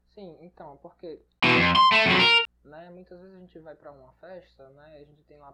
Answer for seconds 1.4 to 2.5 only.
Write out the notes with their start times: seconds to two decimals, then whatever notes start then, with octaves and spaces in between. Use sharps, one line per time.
1.44 B2 E3
1.56 F2
1.76 C6
1.92 A3
2.06 F2 F#3
2.19 A#4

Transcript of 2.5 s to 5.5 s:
né, muitas vezes a gente vai para uma festa, né, a gente tem lá a